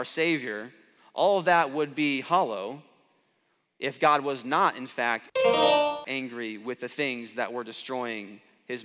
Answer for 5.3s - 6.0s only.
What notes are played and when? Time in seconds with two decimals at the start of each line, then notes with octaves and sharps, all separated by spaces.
5.36 C5
5.45 A#3
5.54 D#4
5.63 D4